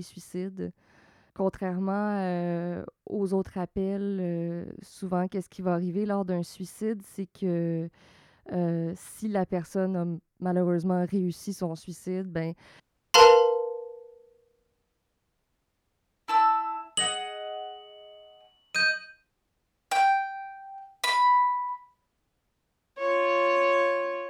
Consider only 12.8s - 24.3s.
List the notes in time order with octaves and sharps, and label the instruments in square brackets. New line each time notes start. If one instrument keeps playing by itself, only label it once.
[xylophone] A#4 B4 F5 A5 A#5 C6
[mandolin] E4 A5 E6
[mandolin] G#4 D#5 F#5 [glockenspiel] F#7
[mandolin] D#5 [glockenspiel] G6 D#7
[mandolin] G5
B5
[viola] F4 C#5